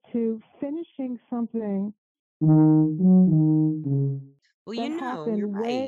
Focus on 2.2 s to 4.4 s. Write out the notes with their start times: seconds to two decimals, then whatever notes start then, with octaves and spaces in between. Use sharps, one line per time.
2.42 D#3
2.99 F#3
3.27 D#3
3.85 C#3